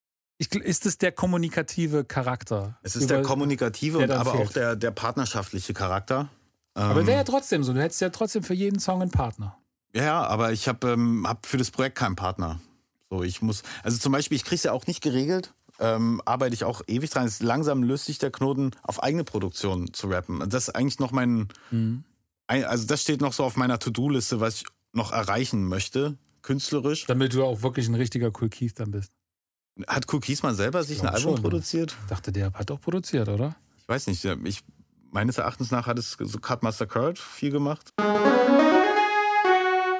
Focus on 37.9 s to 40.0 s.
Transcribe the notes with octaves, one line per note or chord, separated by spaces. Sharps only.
G#3
G#3
C#4
B3
C#4
D#4
F#4
G#4
G#4
F#4